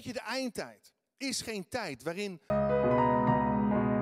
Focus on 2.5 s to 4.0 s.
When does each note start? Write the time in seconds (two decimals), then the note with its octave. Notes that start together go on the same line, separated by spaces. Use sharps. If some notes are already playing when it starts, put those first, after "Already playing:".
Already playing: C#2 D#5
2.69 B4
2.83 B2 G#3
2.91 B5
2.98 A#5
3.27 C#2 A#5
3.71 B2 G#3